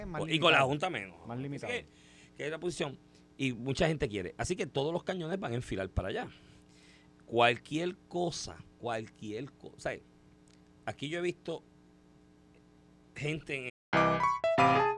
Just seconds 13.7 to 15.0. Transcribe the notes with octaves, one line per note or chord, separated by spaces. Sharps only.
C2 E3 D#5 D6
B5 C#6
E5
A1 C3 F5 B5 D6 D#7
G#4 A5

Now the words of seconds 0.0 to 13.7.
Y con la Junta menos. Más limitado. Que, que es la posición. Y mucha gente quiere. Así que todos los cañones van a enfilar para allá. Cualquier cosa cualquier cosa. aquí yo he visto gente